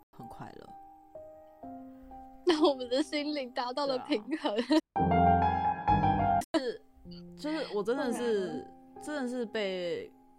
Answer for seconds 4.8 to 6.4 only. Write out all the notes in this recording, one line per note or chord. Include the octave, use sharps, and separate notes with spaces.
F2 D#3 G3 G5
F5
G5
G#5
G#5
G#1 G2 D#3 G#5
G5
F5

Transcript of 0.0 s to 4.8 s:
很快乐。那我们的心灵达到了平衡，啊、